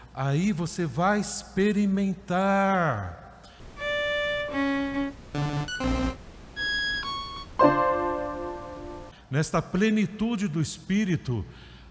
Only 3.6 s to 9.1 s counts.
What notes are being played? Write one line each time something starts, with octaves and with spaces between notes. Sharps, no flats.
D5
C#4
D3
F#6
A#1 C4
G#6
C#6
D4 F4 C5 C6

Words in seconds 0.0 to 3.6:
Aí você vai experimentar